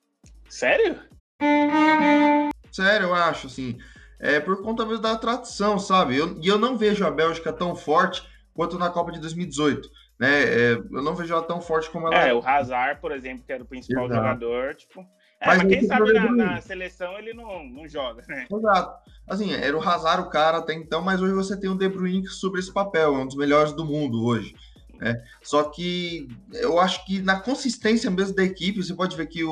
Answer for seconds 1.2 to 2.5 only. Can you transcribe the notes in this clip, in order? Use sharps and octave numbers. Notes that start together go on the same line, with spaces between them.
D4
D#4
D4